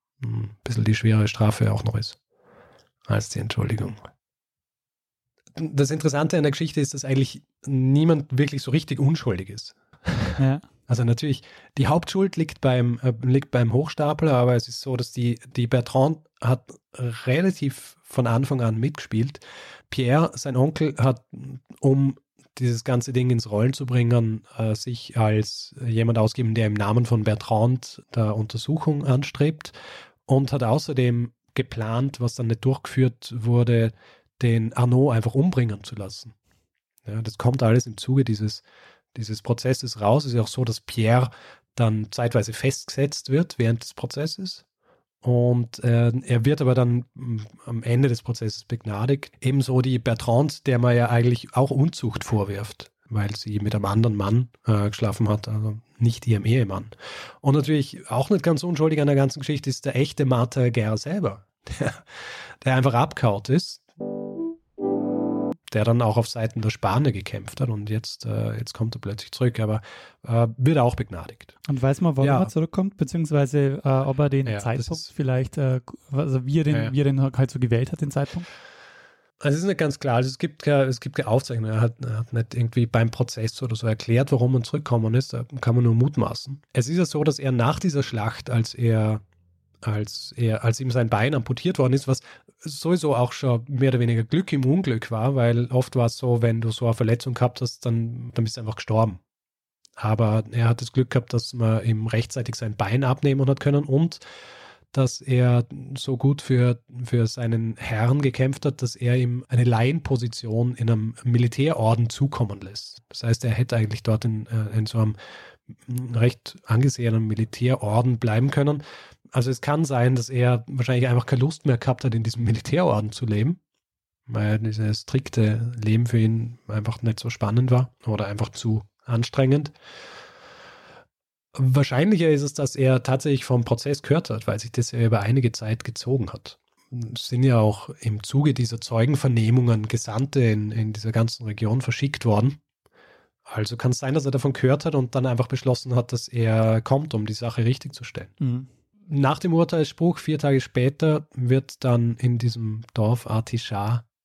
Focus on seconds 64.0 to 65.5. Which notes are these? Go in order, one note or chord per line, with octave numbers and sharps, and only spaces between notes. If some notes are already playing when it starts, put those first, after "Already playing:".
Already playing: D3 G3 B3
E4
A2 E3 G3 B3 D4 G4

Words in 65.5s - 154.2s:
der dann auch auf Seiten der Spanier gekämpft hat und jetzt, äh, jetzt kommt er plötzlich zurück, aber äh, wird auch begnadigt. Und weiß man, warum ja. er zurückkommt, beziehungsweise äh, ob er den ja, Zeitpunkt vielleicht, äh, also wie er, den, ja, wie er den halt so gewählt hat, den Zeitpunkt? Also es ist nicht ganz klar, also es gibt keine, es gibt keine Aufzeichnung, er hat, er hat nicht irgendwie beim Prozess oder so erklärt, warum er zurückgekommen ist, da kann man nur mutmaßen. Es ist ja so, dass er nach dieser Schlacht, als er als er, als ihm sein Bein amputiert worden ist, was sowieso auch schon mehr oder weniger Glück im Unglück war, weil oft war es so, wenn du so eine Verletzung gehabt hast, dann, dann bist du einfach gestorben. Aber er hat das Glück gehabt, dass man ihm rechtzeitig sein Bein abnehmen hat können und dass er so gut für, für seinen Herrn gekämpft hat, dass er ihm eine Laienposition in einem Militärorden zukommen lässt. Das heißt, er hätte eigentlich dort in, äh, in so einem recht angesehenen Militärorden bleiben können. Also es kann sein, dass er wahrscheinlich einfach keine Lust mehr gehabt hat, in diesem Militärorden zu leben, weil dieses strikte Leben für ihn einfach nicht so spannend war oder einfach zu anstrengend. Wahrscheinlicher ist es, dass er tatsächlich vom Prozess gehört hat, weil sich das ja über einige Zeit gezogen hat. Es sind ja auch im Zuge dieser Zeugenvernehmungen Gesandte in, in dieser ganzen Region verschickt worden. Also kann es sein, dass er davon gehört hat und dann einfach beschlossen hat, dass er kommt, um die Sache richtig zu stellen. Mhm. Nach dem Urteilsspruch, vier Tage später, wird dann in diesem Dorf Artichar